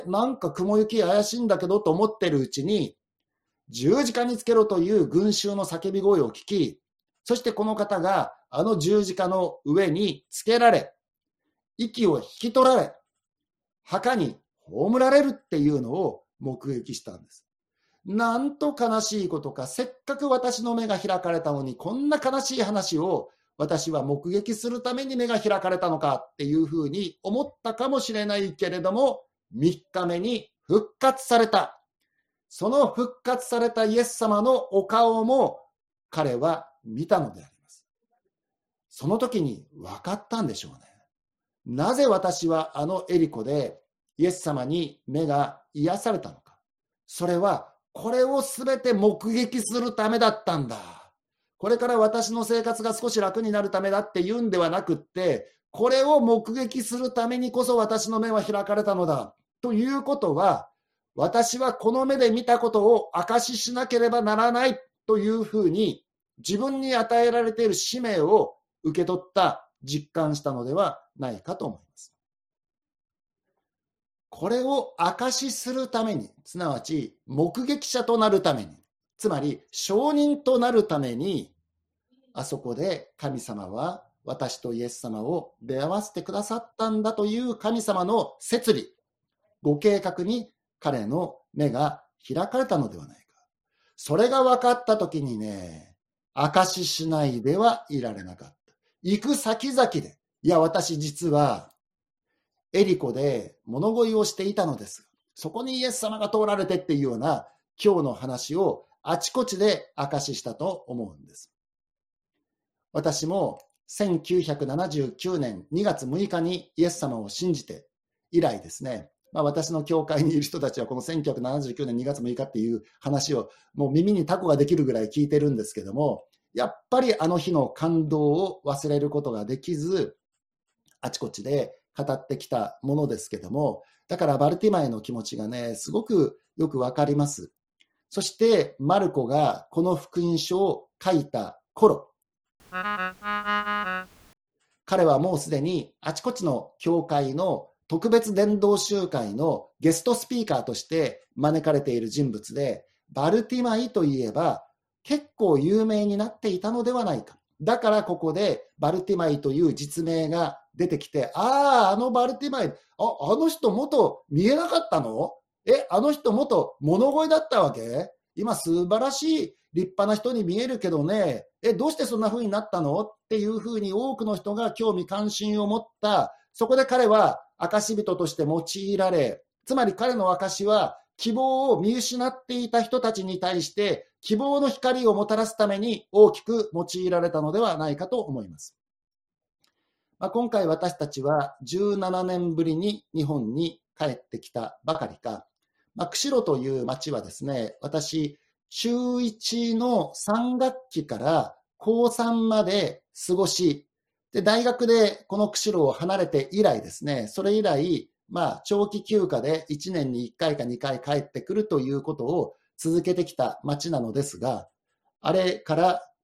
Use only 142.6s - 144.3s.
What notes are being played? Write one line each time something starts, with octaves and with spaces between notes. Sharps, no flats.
F#3
G#3
F#3
G#3
G#3
G#3
F#3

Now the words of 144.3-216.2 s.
彼はもうすでにあちこちの教会の特別伝道集会のゲストスピーカーとして招かれている人物で、バルティマイといえば結構有名になっていたのではないか。だからここでバルティマイという実名が出てきて、ああ、あのバルティマイ、あ、あの人元見えなかったの？え、あの人元物乞いだったわけ？今素晴らしい立派な人に見えるけどね、え、どうしてそんな風になったの？っていう風に多くの人が興味関心を持った。そこで彼は証人として用いられ、つまり彼の証は希望を見失っていた人たちに対して希望の光をもたらすために大きく用いられたのではないかと思います。まあ、今回私たちは17年ぶりに日本に帰ってきたばかりか、まあ、釧路という町はですね、私、中1の3学期から高3まで過ごし、で、大学でこの釧路を離れて以来ですね、それ以来、まあ、長期休暇で1年に1回か2回帰ってくるということを続けてきた町なのですが、あれから